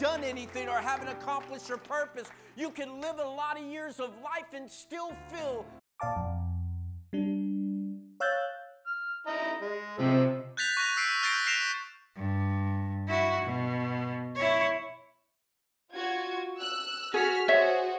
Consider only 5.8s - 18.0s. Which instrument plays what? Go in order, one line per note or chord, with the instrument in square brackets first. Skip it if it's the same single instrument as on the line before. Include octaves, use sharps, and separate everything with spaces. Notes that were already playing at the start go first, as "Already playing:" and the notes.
[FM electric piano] A#2 D5 F5 A5 D6
F2
G3 D4
C#5 F5 E6 F#6 G6 A6
[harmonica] F6
E4 D#5 A#5
G#3
[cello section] C3 [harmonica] F3 D#5 E6
[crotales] F#6 G6 A6 B6 F7
C#6 F#6 A#6 D#7 F7
E6 B6 C7 D7
F6 G6 A6 A#6 C7 D7
F6 A#6 C7 D7 E7 F7
[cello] G2
E4 F#4
B2
E4 C#5
[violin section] F4 F#4 G#6
E6 F#6
[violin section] F#4 F6 B6 [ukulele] G#4
[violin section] F#4 G#4 C5 [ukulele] C#5 E5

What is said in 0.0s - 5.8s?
done anything or haven't accomplished your purpose. You can live a lot of years of life and still feel